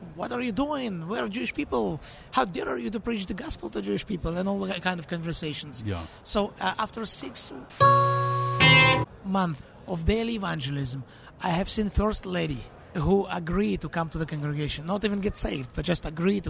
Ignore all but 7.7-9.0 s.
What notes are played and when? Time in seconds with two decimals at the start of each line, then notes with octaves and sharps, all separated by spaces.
7.81 B2 C#5 F6
8.61 D#1 C4 B5